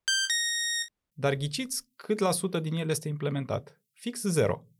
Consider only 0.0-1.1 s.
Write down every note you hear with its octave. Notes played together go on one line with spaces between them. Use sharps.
G6
A#6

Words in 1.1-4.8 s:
Dar ghiciți cât la sută din el este implementat fix zero.